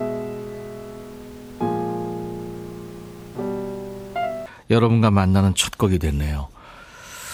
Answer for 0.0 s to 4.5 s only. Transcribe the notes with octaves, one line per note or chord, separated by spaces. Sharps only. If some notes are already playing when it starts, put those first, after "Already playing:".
Already playing: B2 G#3 E5
A#2 F3 G#3 G#5
B2 G3
F5
E5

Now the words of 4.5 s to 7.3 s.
여러분과 만나는 첫 곡이 됐네요.